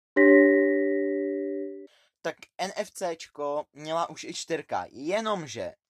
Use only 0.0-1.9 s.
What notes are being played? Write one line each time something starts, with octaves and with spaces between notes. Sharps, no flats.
D4 G4 C#5 A#6 B6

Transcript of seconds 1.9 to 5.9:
tak NFCčko měla už i čtyřka, jenomže...